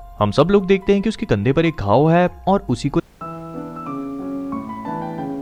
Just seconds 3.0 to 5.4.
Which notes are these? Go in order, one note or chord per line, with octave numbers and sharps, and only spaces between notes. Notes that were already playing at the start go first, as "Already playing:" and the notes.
E3 E6
B3 D4
E6
C#3 D6
F#3 C#4
A2 C#6
B5
E3 B3 D4 A5
G5
C#3 G5